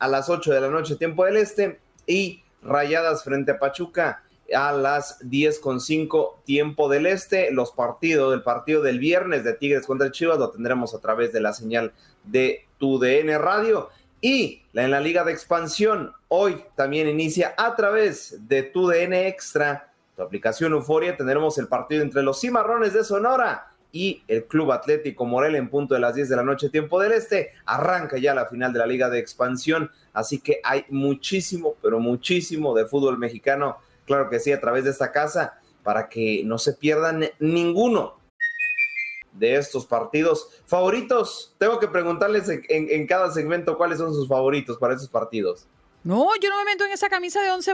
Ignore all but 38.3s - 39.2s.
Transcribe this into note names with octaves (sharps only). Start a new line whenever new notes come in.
A#6
D#7
D7
C7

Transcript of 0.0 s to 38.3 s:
a las 8 de la noche tiempo del este y Rayadas frente a Pachuca a las 10 con 5 tiempo del este. Los partidos, del partido del viernes de Tigres contra Chivas lo tendremos a través de la señal de tu DN Radio. Y en la Liga de Expansión, hoy también inicia a través de tu DN Extra, tu aplicación Euforia. Tendremos el partido entre los Cimarrones de Sonora y el Club Atlético Morelia en punto de las 10 de la noche, tiempo del este. Arranca ya la final de la Liga de Expansión. Así que hay muchísimo, pero muchísimo de fútbol mexicano. Claro que sí, a través de esta casa, para que no se pierdan ninguno